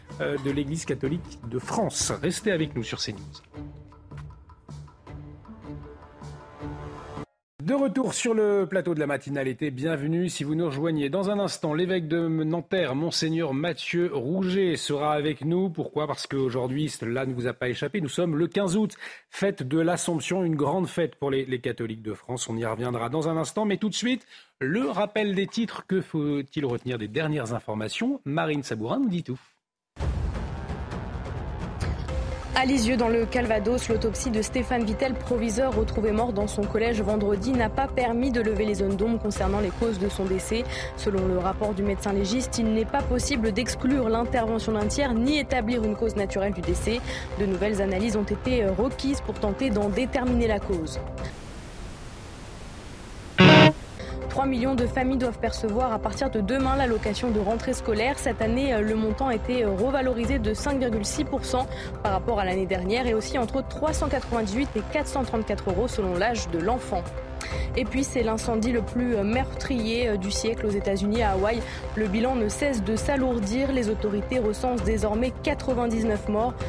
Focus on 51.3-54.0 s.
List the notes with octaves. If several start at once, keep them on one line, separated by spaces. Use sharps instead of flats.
D3 F#3 D#4